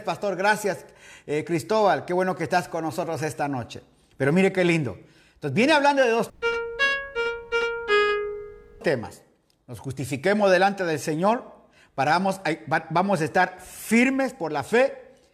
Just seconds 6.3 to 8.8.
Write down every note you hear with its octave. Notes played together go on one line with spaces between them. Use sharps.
A#4
C#5
A#4
A#4
G#4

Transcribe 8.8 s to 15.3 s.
temas. Nos justifiquemos delante del Señor, para vamos, vamos a estar firmes por la fe,